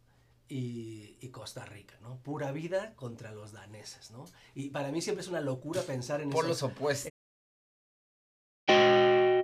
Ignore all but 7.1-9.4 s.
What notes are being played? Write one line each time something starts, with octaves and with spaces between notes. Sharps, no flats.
F#4 D#5 G5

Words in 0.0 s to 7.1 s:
y, y Costa Rica, ¿no? Pura vida contra los daneses, ¿no? Y para mí siempre es una locura pensar en, Polos esos, opuestos.